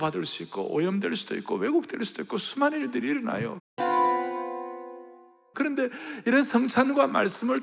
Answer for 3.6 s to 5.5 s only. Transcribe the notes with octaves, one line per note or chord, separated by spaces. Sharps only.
B3 C4 F4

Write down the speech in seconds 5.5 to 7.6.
그런데 이런 성찬과 말씀을